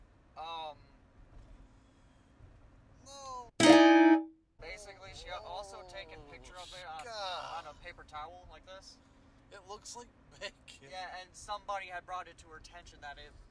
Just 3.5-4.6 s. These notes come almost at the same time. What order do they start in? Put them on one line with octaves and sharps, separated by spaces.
E4 D#4 D5 F5 G#5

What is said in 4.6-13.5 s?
basically, she got a picture of it on, on a paper towel like this. It looks like bacon. Yeah, and somebody had brought it to her attention that it